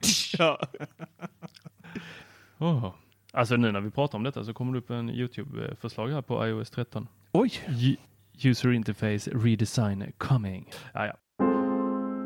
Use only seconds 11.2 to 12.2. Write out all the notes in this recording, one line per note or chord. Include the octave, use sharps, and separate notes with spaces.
G#3 C4 F4 A4 C5